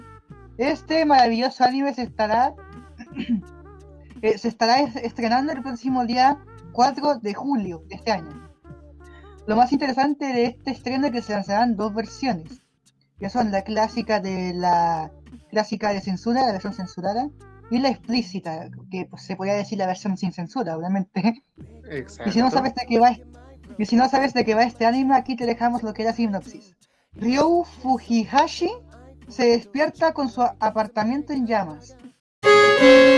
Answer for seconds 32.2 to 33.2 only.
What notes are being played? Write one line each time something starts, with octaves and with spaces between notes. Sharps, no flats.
G#4 C#5
C#4 C5 C#5